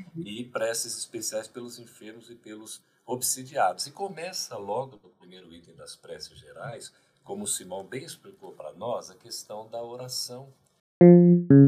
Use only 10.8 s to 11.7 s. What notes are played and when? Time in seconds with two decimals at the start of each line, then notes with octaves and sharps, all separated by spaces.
11.01 F3
11.50 C#3